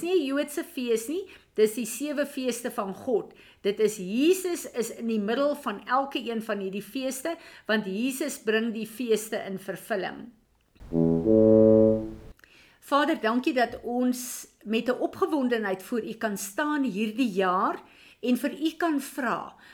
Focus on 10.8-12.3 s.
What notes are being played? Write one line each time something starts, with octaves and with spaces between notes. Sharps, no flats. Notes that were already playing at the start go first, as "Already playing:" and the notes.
E2
A2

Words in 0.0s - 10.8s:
nie 'n Joodse fees nie dis die sewe feeste van God. Dit is Jesus is in die middel van elke een van hierdie feeste want Jesus bring die feeste in vervulling.